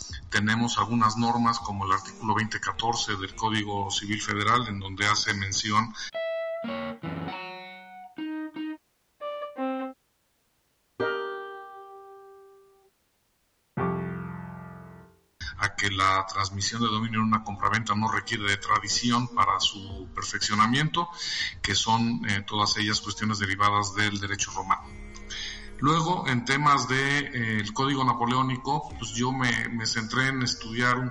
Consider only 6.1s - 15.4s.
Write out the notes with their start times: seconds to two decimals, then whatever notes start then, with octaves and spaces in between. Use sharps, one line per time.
6.15 E5
6.64 A#3 C#5
7.03 F#2 E3
7.28 F#5 A#5
8.18 D#4
8.56 D#4
9.22 D5
9.57 C4
11.00 D4 G4 A#4 D#5
13.77 C2 F2 G4 C#6 D6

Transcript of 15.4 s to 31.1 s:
a que la transmisión de dominio en una compraventa no requiere de tradición para su perfeccionamiento, que son eh, todas ellas cuestiones derivadas del derecho romano. Luego, en temas de eh, código napoleónico, pues yo me, me centré en estudiar un